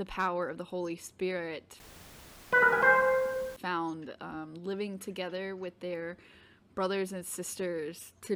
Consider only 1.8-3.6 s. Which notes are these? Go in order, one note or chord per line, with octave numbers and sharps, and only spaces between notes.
B4
A#4
G#5
C5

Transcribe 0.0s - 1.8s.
power of the Holy Spirit,